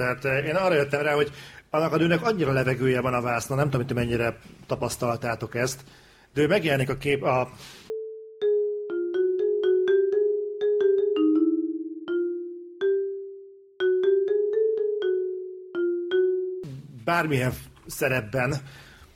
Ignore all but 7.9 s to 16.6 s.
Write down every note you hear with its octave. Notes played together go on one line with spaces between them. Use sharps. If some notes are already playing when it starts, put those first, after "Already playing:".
Already playing: A4
G#4
F4
F#4
G#4
F#4
G4
G#4
G#4
G4
G#4
D#4
E4
F4
G4
F#4
G4
G#4
A4
G#4
F#4
F4
F#4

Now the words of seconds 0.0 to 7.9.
Tehát én arra jöttem rá, hogy annak a nőnek annyira levegője van a vászna, nem tudom, hogy mennyire tapasztaltátok ezt, de ő megjelenik a kép a